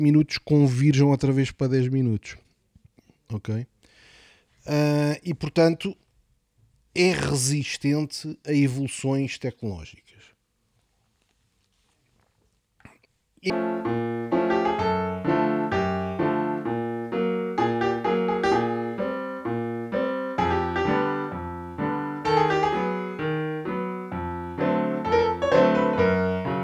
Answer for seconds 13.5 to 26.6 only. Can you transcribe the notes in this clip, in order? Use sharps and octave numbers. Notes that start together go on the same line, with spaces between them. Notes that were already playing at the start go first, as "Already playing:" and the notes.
Already playing: F3 A3 C#4
A#2
F3 A3 C#4
G4
G#4
F#2 A4
D3 F3 A3
F#2 G4
D3 F3 A3
A#2
F#3 A#3
A#2 G#4
G4
F#3 A#3 G#4
G#4
G4
A#2 G#4
G3 C4
A#2
G3 C4
F2 G#4
G4
G4
D3 G3 B3
F2
D3 G3 B3
D#3 A4
G#4
G4
G#4
F#3 B3
D#3
F#3 B3
F2
D3 F#3 A3 C4
F2 A4
A#4
A4
C#5
D3 F#3 A3 C4 C5
B4
B4
F#2 A#4
C#3 F#3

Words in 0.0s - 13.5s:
minutos convirjam outra vez para 10 minutos. Ok? Uh, e portanto é resistente a evoluções tecnológicas. É